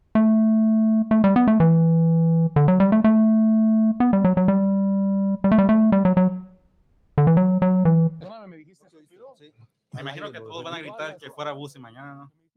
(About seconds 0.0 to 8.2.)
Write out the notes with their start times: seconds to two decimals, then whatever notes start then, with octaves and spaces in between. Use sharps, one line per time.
0.15 A3
1.11 A3
1.24 G3
1.36 B3
1.47 A3
1.60 E3
2.56 D3
2.68 F#3
2.80 G3
2.92 A3
3.04 A3
4.00 B3
4.13 G3
4.24 F#3
4.37 F#3
4.48 G3
5.44 G3
5.52 A3
5.58 G3
5.69 A3
5.92 G3
6.05 F#3
6.17 F#3
7.18 D3
7.27 E3
7.37 F#3
7.62 F#3
7.85 E3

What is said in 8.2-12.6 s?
me dijiste estúpido. Me imagino que todos van a gritar que fuera Busi mañana, ¿no?